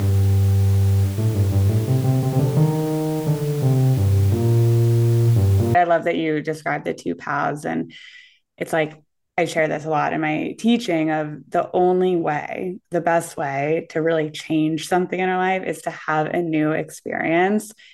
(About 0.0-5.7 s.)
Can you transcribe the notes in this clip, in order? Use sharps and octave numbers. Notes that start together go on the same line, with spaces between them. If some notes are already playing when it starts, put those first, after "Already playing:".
Already playing: G2
A2
G2
G2
A2
C3
C3
C3
C3
D3
D#3
D3
C3
G2
A#2
G2
A#2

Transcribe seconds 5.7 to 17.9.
I love that you described the two paths. And it's like, I share this a lot in my teaching of the only way, the best way to really change something in our life is to have a new experience